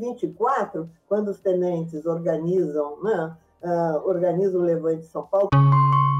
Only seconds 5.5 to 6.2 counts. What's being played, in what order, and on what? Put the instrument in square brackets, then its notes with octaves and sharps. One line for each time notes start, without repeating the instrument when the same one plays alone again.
[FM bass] C#3 [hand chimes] C#6
[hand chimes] C6
C#6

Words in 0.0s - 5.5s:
24, quando os tenentes organizam, né, uh, organizam o Levante de São Paulo,